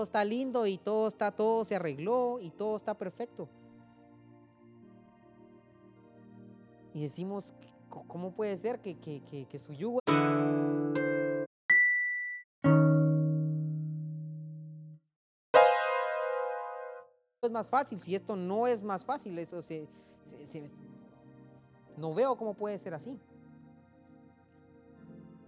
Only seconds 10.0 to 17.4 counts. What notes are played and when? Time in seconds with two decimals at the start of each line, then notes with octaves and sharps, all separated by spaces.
10.07 D3 E3 E4 D#5 F#5
10.95 C5
11.70 B6
12.64 D#3 C#4
15.54 B4 C5 D#5 F5 G#5